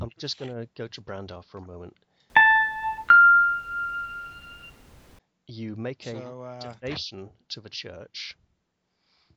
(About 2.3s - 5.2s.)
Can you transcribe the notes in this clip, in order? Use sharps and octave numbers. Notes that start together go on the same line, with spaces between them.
A5
F6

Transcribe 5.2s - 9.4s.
You make a So, uh, donation to the church,